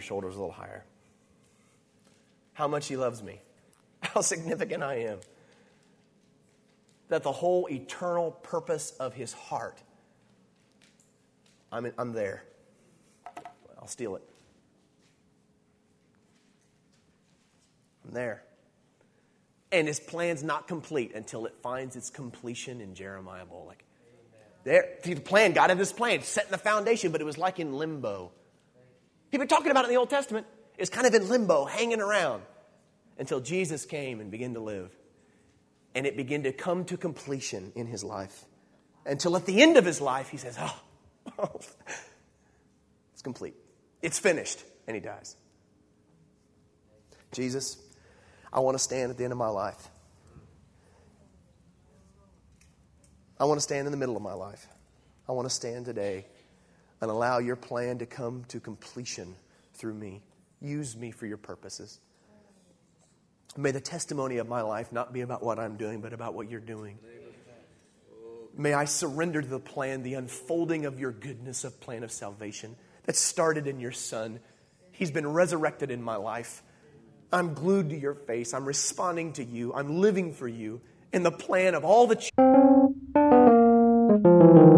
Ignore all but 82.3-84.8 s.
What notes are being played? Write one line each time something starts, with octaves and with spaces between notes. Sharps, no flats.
C4
C#4
D4
B3
A#3
G#3
F3
E3
D#3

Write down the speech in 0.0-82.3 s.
shoulders a little higher. How much he loves me, how significant I am. That the whole eternal purpose of his heart, I'm, I'm there. I'll steal it. I'm there. And his plan's not complete until it finds its completion in Jeremiah Bullock. There, see, the plan, God had this plan, setting the foundation, but it was like in limbo. He'd been talking about it in the Old Testament. It's kind of in limbo, hanging around, until Jesus came and began to live. And it began to come to completion in his life. Until at the end of his life, he says, Oh, it's complete. It's finished. And he dies. Jesus, I want to stand at the end of my life. I want to stand in the middle of my life. I want to stand today and allow your plan to come to completion through me. Use me for your purposes. May the testimony of my life not be about what I'm doing, but about what you're doing. May I surrender to the plan, the unfolding of your goodness of plan of salvation that started in your son. He's been resurrected in my life. I'm glued to your face. I'm responding to you. I'm living for you in the plan of all that